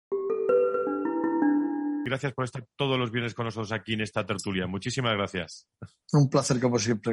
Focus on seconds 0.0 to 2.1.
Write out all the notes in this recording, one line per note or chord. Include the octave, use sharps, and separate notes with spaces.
G4
A4
B4
B4
D4
E4
E4
D4